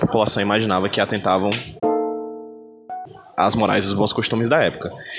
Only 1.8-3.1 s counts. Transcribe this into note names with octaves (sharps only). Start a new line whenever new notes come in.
A#3 D#4 A4 C5 F5
F#5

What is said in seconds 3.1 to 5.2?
as morais e os bons costumes da época.